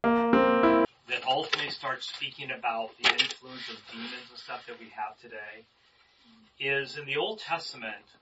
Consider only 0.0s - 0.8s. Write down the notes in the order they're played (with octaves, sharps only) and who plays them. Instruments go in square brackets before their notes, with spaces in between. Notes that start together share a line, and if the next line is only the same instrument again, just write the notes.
[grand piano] A#3
C4
E4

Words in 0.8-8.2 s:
that ultimately starts speaking about the influence of demons and stuff that we have today is in the Old Testament,